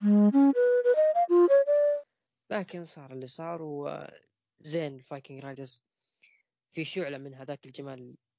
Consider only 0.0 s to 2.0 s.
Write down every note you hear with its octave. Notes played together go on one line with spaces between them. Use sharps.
G#3
C#4
B4
B4
D#5
F5
F4
C#5
D5